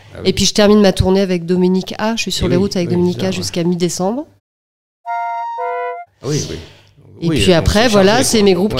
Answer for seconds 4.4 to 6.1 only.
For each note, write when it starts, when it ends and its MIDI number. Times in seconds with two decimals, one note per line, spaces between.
5.06 5.41 77
5.06 5.69 82
5.58 5.92 71
5.58 6.01 77